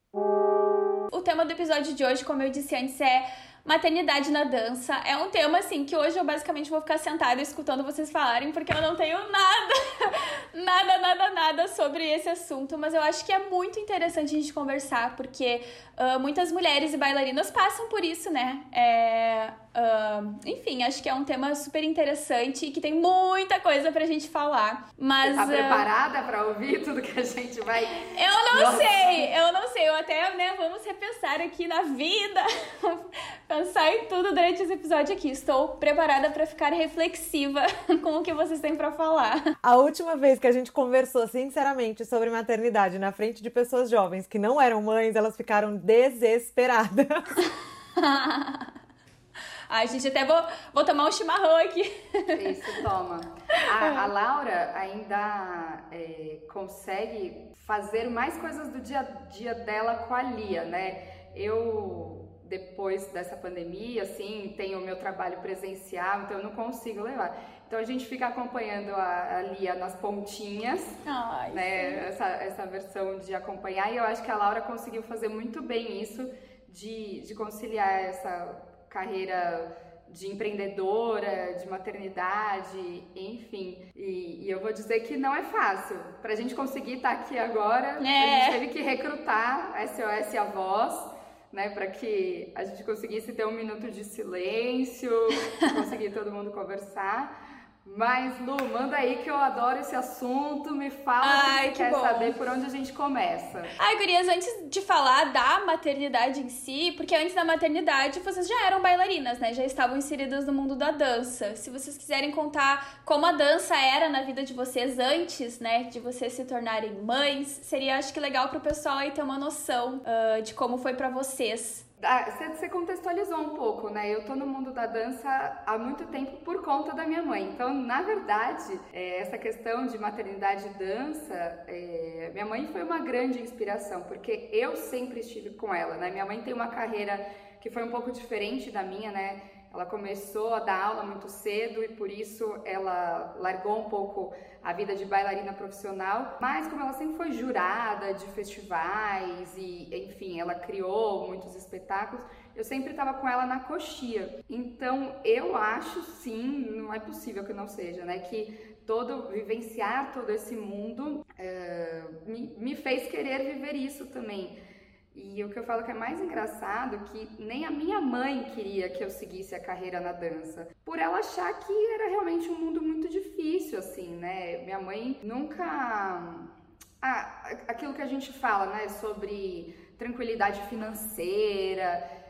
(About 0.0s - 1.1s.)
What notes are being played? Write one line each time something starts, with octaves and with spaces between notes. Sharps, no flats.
G#3 G4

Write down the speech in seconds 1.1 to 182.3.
O tema do episódio de hoje, como eu disse antes, é maternidade na dança. É um tema, assim, que hoje eu basicamente vou ficar sentada escutando vocês falarem, porque eu não tenho nada, nada, nada, nada sobre esse assunto. Mas eu acho que é muito interessante a gente conversar, porque uh, muitas mulheres e bailarinas passam por isso, né? É, uh, enfim, acho que é um tema super interessante e que tem muita coisa pra gente falar. Mas. Você tá preparada uh, pra ouvir tudo que a gente vai. Eu não Nossa. sei, eu não sei. Eu até, né, vamos repensar aqui na vida. pensar em tudo durante esse episódio aqui. Estou preparada para ficar reflexiva com o que vocês têm para falar. A última vez que a gente conversou sinceramente sobre maternidade na frente de pessoas jovens que não eram mães, elas ficaram desesperadas. Ai, gente, até vou, vou tomar um chimarrão aqui. Isso, toma. A, a Laura ainda é, consegue fazer mais coisas do dia a dia dela com a Lia, né? Eu, depois dessa pandemia, assim, tenho o meu trabalho presencial, então eu não consigo levar. Então a gente fica acompanhando a, a Lia nas pontinhas, Ai, né? Essa, essa versão de acompanhar, e eu acho que a Laura conseguiu fazer muito bem isso, de, de conciliar essa carreira de empreendedora, de maternidade, enfim. E, e, eu vou dizer que não é fácil. Pra gente conseguir estar aqui agora, é. a gente teve que recrutar a SOS Avós, né, para que a gente conseguisse ter um minuto de silêncio, conseguir todo mundo conversar. Mas, Lu, manda aí que eu adoro esse assunto. Me fala Ai, que, que quer bom. saber por onde a gente começa. Ai, gurias, antes de falar da maternidade em si, porque antes da maternidade vocês já eram bailarinas, né? Já estavam inseridas no mundo da dança. Se vocês quiserem contar como a dança era na vida de vocês antes, né? De vocês se tornarem mães, seria acho que legal pro pessoal aí ter uma noção uh, de como foi para vocês Ah, você contextualizou um pouco, né? Eu tô no mundo da dança há muito tempo por conta da minha mãe. Então, na verdade, é, essa questão de maternidade e dança, é, minha mãe foi uma grande inspiração, porque eu sempre estive com ela, né? Minha mãe tem uma carreira que foi um pouco diferente da minha, né? Ela começou a dar aula muito cedo e por isso ela largou um pouco a vida de bailarina profissional, mas como ela sempre foi jurada de festivais e, enfim, ela criou muitos espetáculos, eu sempre estava com ela na coxia. Então, eu acho sim, não é possível que não seja, né, que todo vivenciar todo esse mundo é, me, me fez querer viver isso também. E o que eu falo que é mais engraçado é que nem a minha mãe queria que eu seguisse a carreira na dança, por ela achar que era realmente um mundo muito difícil, assim, né? Minha mãe nunca. Ah, aquilo que a gente fala, né, sobre tranquilidade financeira.